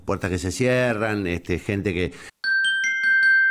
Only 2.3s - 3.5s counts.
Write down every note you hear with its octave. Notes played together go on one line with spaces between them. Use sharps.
G6
G7
C7
G6
G6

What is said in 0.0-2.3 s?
Puertas que se cierran, este, gente que